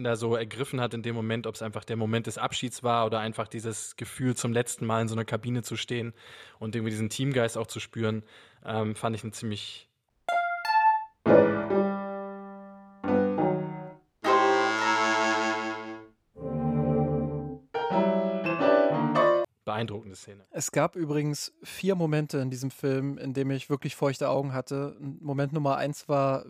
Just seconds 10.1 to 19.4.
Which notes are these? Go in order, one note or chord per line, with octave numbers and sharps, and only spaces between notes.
F5
A5
A1 G#2 C#3 E3 B4 D5
G3
G2 B3
D#3 F#3
A2 D#4 G4 C5
E5 A#5
D#2 D3 C4
A#4 G5
F#3 G3 E4
E3 C5 E7
C#4 D4 E4 G4 B4 D5
D3 D#3 A#3
F4 C5 D5 D#5 B5 C#6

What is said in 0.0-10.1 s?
da so ergriffen hat in dem Moment, ob es einfach der Moment des Abschieds war oder einfach dieses Gefühl, zum letzten Mal in so einer Kabine zu stehen und irgendwie diesen Teamgeist auch zu spüren, ähm, fand ich eine ziemlich